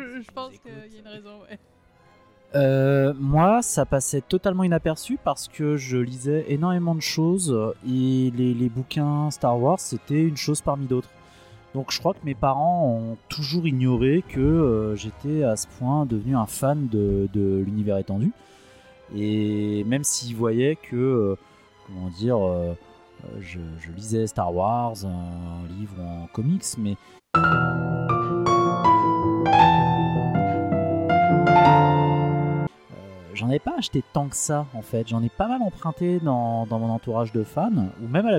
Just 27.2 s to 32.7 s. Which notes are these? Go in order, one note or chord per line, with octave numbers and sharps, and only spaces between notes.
E2 E6
F6
B2 E6
E2
B2
A#2 D6
F3
A#2 C#6
F3
A2 B5
E3
A2
E3
G5
G#5
E2 A5
B2
E2
B2
G2 F5
E3
G2 E5
E3
F2 F5
D3 F3
F2 F5
A5
D3 F3 A#5